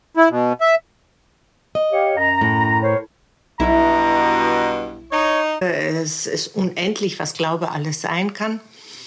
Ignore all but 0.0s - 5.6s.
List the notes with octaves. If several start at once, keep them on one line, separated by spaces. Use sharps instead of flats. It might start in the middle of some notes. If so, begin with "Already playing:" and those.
E4
B2
E5
D#5
G4 C#5 F5
F#2 A#5
A2
A#4 C5 C#5
B1 G2 B2 E4 A#5
D#4 C#5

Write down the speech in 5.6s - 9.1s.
Es ist unendlich, was Glaube alles sein kann.